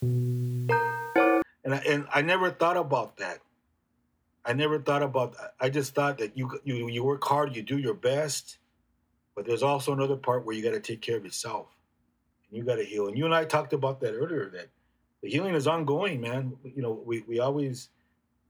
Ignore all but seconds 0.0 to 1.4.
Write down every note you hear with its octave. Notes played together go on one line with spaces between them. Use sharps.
B2
A#4 A#5 G6
E4 A#4 C5 C#5 F#5 D6